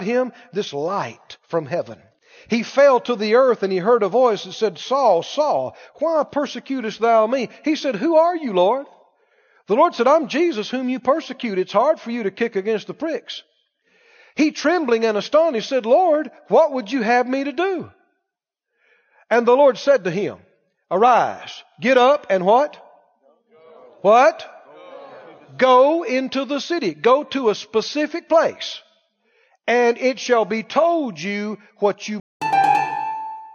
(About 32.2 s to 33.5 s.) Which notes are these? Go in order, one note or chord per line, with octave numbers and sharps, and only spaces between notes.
A5
G5
G#5
A5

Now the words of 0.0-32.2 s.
him this light from heaven. He fell to the earth, and he heard a voice that said, Saul, Saul, why persecutest thou me? He said, Who are you, Lord? The Lord said, I'm Jesus whom you persecute. It's hard for you to kick against the pricks. He trembling and astonished said, Lord, what would you have me to do? And the Lord said to him, Arise, get up and what? Go. What? Go. Go into the city. Go to a specific place. And it shall be told you what you